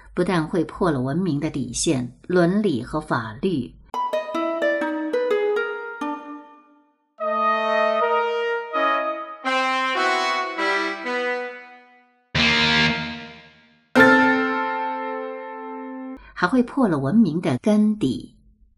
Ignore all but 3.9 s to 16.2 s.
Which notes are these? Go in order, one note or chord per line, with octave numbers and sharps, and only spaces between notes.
B5
D#5
E4
D5
D#4
B4
G#4
A#4
D4
A3 D#5
A#4
C#4 E4 D#5
C4
B3 C4 E4 F#4
G3 E4
B3
D#2 A#3
C4 A4 F6 A6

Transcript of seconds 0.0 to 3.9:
不但会破了文明的底线、伦理和法律，